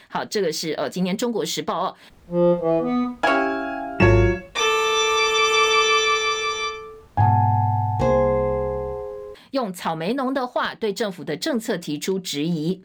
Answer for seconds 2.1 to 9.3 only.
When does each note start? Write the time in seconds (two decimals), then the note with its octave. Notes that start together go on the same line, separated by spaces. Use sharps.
2.30 F3
2.59 E3
2.81 B3
3.23 C#4 E4 G4 F5 G#5 F6
4.00 G#1 F#3 F4 A4 C#5 E7
4.56 A4 D6
7.17 G#2 B2 F#5 G#5 A5
7.99 C2 A#3 G#4 C5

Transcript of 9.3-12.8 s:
用草莓农的话对政府的政策提出质疑。